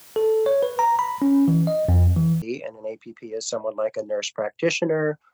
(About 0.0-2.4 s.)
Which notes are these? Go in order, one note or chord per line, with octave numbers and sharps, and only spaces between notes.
A4
C#5
B4
A#5
B5
C#4
E3
D#5
F2
E3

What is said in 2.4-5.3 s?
and an APP is someone like a nurse practitioner